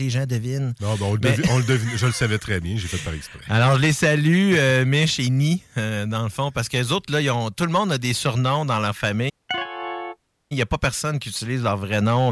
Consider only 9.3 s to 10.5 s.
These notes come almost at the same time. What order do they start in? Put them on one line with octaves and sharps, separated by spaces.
F#5 F4 C#5 G#5 A4